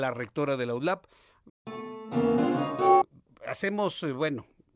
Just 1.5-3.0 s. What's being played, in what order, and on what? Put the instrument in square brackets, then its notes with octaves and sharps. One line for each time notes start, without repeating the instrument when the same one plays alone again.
[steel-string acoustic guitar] A3
E2 C#3 E3 A#3 B3
D#3 G#3 C4 D4 F4 C5
C#3 D#4 D#5
F#4 A4 C#5 G5